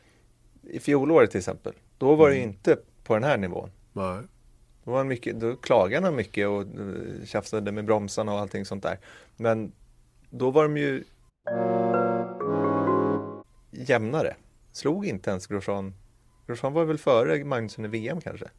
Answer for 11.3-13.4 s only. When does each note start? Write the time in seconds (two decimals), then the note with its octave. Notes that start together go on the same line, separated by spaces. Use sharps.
11.47 A#2 F#3 A#3 D5
11.94 B4
12.40 G#2 E3 G#3 C#4 G#4
12.64 G4
12.77 G4
12.87 F#4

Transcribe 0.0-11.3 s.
i fjolåret till exempel. Då var mm. det inte på den här nivån. Nej. Då, var mycket, då klagade han mycket och eh, tjafsade med bromsarna och allting sånt där. Men då var de ju